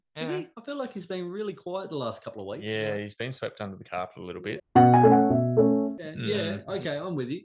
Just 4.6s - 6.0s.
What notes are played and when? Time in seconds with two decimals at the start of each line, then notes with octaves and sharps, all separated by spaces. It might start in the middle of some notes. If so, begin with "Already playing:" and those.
4.75 B2 F#5
4.94 G#5
5.03 A3 C#4
5.11 F#5
5.30 B2 E5
5.57 A3 C#4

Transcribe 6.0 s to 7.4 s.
Yeah, Mm. yeah. Okay, I'm with you.